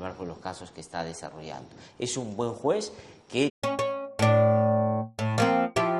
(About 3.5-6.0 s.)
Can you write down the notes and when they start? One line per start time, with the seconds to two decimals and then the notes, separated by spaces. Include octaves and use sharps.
3.63 C#4
3.79 C#4
4.19 A2 D4
5.19 A2
5.38 F3 A#3 C4
5.76 F3 E4 G4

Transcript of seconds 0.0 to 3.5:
marco de los casos que está desarrollando. Es un buen juez que